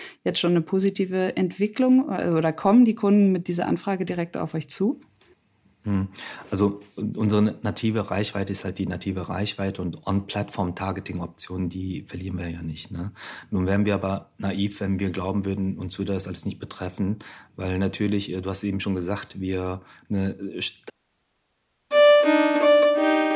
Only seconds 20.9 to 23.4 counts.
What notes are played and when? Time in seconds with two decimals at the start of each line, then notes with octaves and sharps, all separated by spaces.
21.92 D5
22.23 D4 D#4
22.62 D5
22.96 D#4 G4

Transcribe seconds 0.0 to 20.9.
jetzt schon eine positive Entwicklung oder kommen die Kunden mit dieser Anfrage direkt auf euch zu? Hm. Also unsere native Reichweite ist halt die native Reichweite und On-Platform-Targeting-Optionen, die verlieren wir ja nicht. Ne? Nun wären wir aber naiv, wenn wir glauben würden, uns würde das alles nicht betreffen, weil natürlich, äh, du hast eben schon gesagt, wir eine